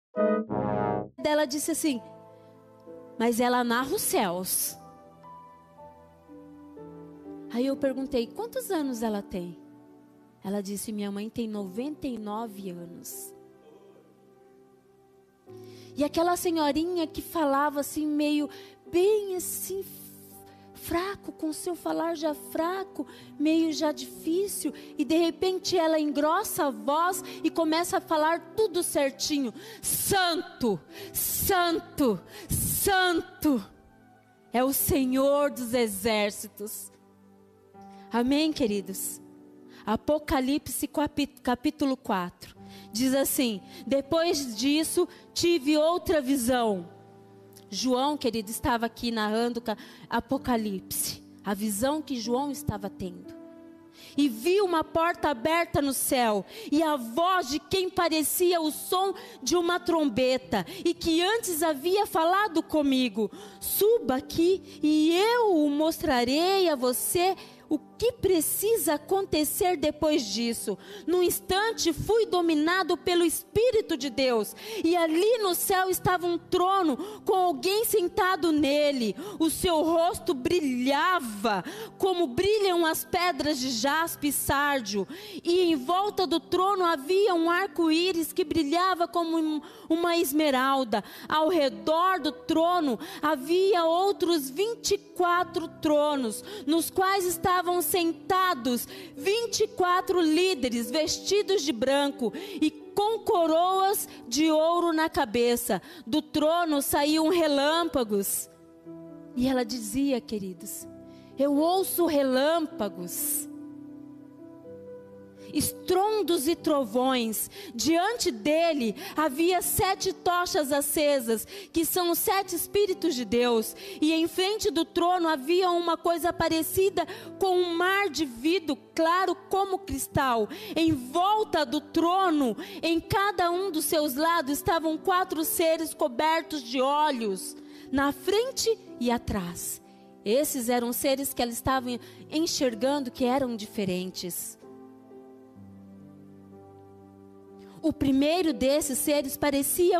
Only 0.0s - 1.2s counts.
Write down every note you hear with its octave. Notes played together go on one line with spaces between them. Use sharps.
G#3 A3 D#4 B4 D#5
C2 G#2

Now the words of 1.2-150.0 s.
dela disse assim: Mas ela narra os céus. Aí eu perguntei: Quantos anos ela tem? Ela disse: Minha mãe tem 99 anos. E aquela senhorinha que falava assim, meio, bem assim, fraco, com seu falar já fraco, meio já difícil, e de repente ela engrossa a voz e começa a falar tudo certinho: Santo, Santo, Santo é o Senhor dos exércitos. Amém, queridos? Apocalipse capítulo 4 diz assim: Depois disso tive outra visão João, querido, estava aqui narrando Apocalipse, a visão que João estava tendo. E viu uma porta aberta no céu, e a voz de quem parecia o som de uma trombeta, e que antes havia falado comigo: Suba aqui, e eu o mostrarei a você o que precisa acontecer depois disso? No instante fui dominado pelo Espírito de Deus, e ali no céu estava um trono com alguém sentado nele. O seu rosto brilhava como brilham as pedras de jaspe e sárdio, e em volta do trono havia um arco-íris que brilhava como uma esmeralda. Ao redor do trono havia outros 24 tronos, nos quais estavam estavam sentados 24 líderes vestidos de branco e com coroas de ouro na cabeça. Do trono saíam relâmpagos. E ela dizia, queridos, eu ouço relâmpagos. Estrondos e trovões. Diante dele havia sete tochas acesas, que são os sete Espíritos de Deus. E em frente do trono havia uma coisa parecida com um mar de vidro claro como cristal. Em volta do trono, em cada um dos seus lados, estavam quatro seres cobertos de olhos, na frente e atrás. Esses eram seres que ela estava enxergando que eram diferentes. O primeiro desses seres parecia